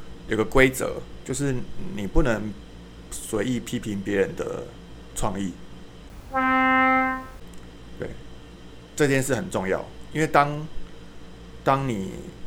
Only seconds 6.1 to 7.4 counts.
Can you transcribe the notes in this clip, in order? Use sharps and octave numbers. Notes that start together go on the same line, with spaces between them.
C4